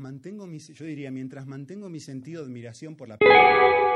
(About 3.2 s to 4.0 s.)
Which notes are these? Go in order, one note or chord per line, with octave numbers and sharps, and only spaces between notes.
G4 G#4 B4 F#5 G#5